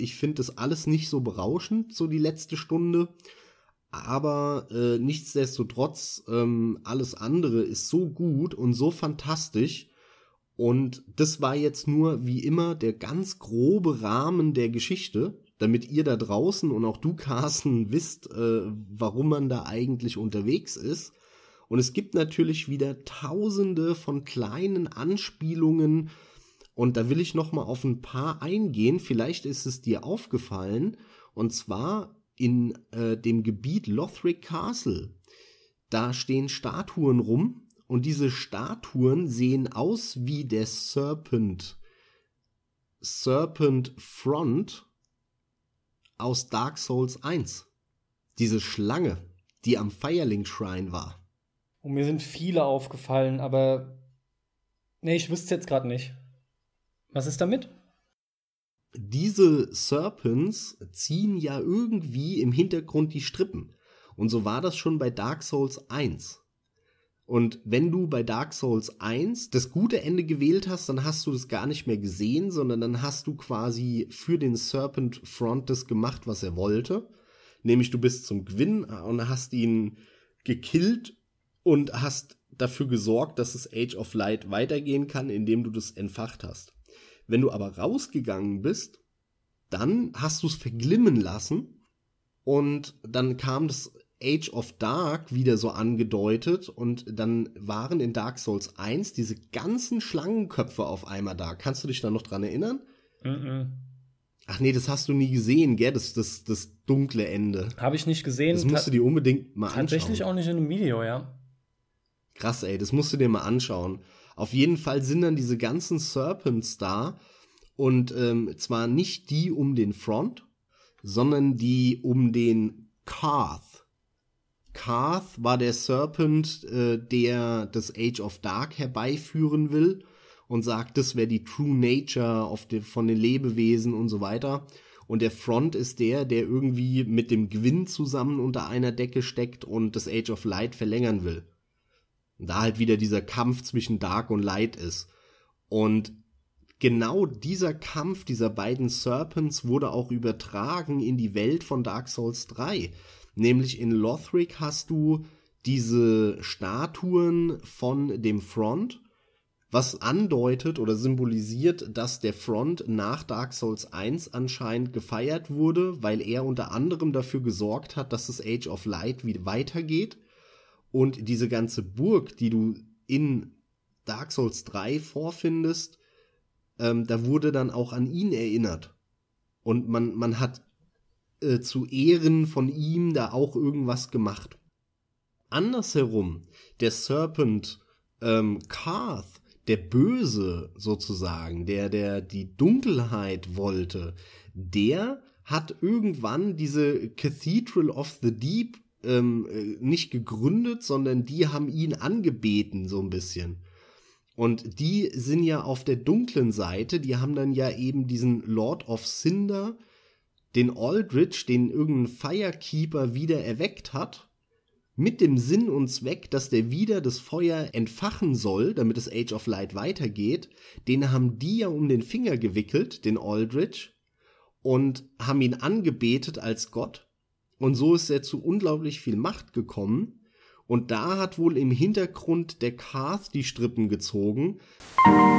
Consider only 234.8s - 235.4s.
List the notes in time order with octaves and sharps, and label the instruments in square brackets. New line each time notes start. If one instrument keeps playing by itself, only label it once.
[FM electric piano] C6
[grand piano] G#2 D#3 G3 A#3 [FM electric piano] A#5
[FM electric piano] C6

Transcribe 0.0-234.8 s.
Ich finde das alles nicht so berauschend, so die letzte Stunde aber äh, nichtsdestotrotz, ähm, alles andere ist so gut und so fantastisch. Und das war jetzt nur, wie immer, der ganz grobe Rahmen der Geschichte, damit ihr da draußen und auch du, Carsten, wisst, äh, warum man da eigentlich unterwegs ist. Und es gibt natürlich wieder tausende von kleinen Anspielungen. Und da will ich noch mal auf ein paar eingehen. Vielleicht ist es dir aufgefallen. Und zwar in äh, dem Gebiet Lothric Castle. Da stehen Statuen rum und diese Statuen sehen aus wie der Serpent. Serpent Front aus Dark Souls 1. Diese Schlange, die am Firelink Shrine war. Und mir sind viele aufgefallen, aber nee, ich wüsste jetzt gerade nicht. Was ist damit? Diese Serpents ziehen ja irgendwie im Hintergrund die Strippen. Und so war das schon bei Dark Souls 1. Und wenn du bei Dark Souls 1 das gute Ende gewählt hast, dann hast du das gar nicht mehr gesehen, sondern dann hast du quasi für den Serpent Front das gemacht, was er wollte. Nämlich du bist zum Gwyn und hast ihn gekillt und hast dafür gesorgt, dass das Age of Light weitergehen kann, indem du das entfacht hast. Wenn du aber rausgegangen bist, dann hast du es verglimmen lassen und dann kam das Age of Dark wieder so angedeutet und dann waren in Dark Souls 1 diese ganzen Schlangenköpfe auf einmal da. Kannst du dich da noch dran erinnern? Mm, -mm. Ach nee, das hast du nie gesehen, gell? Das, das, das dunkle Ende. Habe ich nicht gesehen. Das musst du dir unbedingt mal Tatsächlich anschauen. Tatsächlich auch nicht in einem Video, ja. Krass, ey, das musst du dir mal anschauen. Auf jeden Fall sind dann diese ganzen Serpents da und ähm, zwar nicht die um den Front, sondern die um den Karth. Karth war der Serpent, äh, der das Age of Dark herbeiführen will und sagt, das wäre die True Nature the, von den Lebewesen und so weiter. Und der Front ist der, der irgendwie mit dem Gwyn zusammen unter einer Decke steckt und das Age of Light verlängern will da halt wieder dieser Kampf zwischen Dark und Light ist. Und genau dieser Kampf dieser beiden Serpents wurde auch übertragen in die Welt von Dark Souls 3. Nämlich in Lothric hast du diese Statuen von dem Front, was andeutet oder symbolisiert, dass der Front nach Dark Souls 1 anscheinend gefeiert wurde, weil er unter anderem dafür gesorgt hat, dass das Age of Light wieder weitergeht. Und diese ganze Burg, die du in Dark Souls 3 vorfindest, ähm, da wurde dann auch an ihn erinnert. Und man, man hat äh, zu Ehren von ihm da auch irgendwas gemacht. Andersherum, der Serpent ähm, Karth, der Böse sozusagen, der, der die Dunkelheit wollte, der hat irgendwann diese Cathedral of the Deep ähm, äh, nicht gegründet, sondern die haben ihn angebeten so ein bisschen. Und die sind ja auf der dunklen Seite, die haben dann ja eben diesen Lord of Cinder, den Aldrich, den irgendein Firekeeper wieder erweckt hat, mit dem Sinn und Zweck, dass der wieder das Feuer entfachen soll, damit das Age of Light weitergeht, den haben die ja um den Finger gewickelt, den Aldrich, und haben ihn angebetet als Gott. Und so ist er zu unglaublich viel Macht gekommen. Und da hat wohl im Hintergrund der Karth die Strippen gezogen,